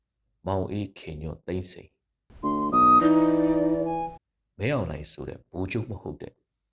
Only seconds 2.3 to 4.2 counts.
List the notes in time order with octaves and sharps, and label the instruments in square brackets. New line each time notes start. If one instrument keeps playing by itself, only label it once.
[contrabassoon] D2 [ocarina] C6
[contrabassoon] B1 [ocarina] D#6
[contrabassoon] E3 [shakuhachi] D#4 [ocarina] D5
[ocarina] G#5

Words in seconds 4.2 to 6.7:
မဲအောင်လိုင်ဆိုတဲ့ဘူချုပ်မဟုတ်တဲ့